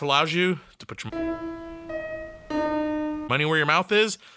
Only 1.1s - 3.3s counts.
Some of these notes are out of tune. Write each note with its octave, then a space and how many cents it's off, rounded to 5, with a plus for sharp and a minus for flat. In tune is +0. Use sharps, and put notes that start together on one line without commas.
E4 +10
D#5 +20
D#4 -40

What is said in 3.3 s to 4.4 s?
money where your mouth is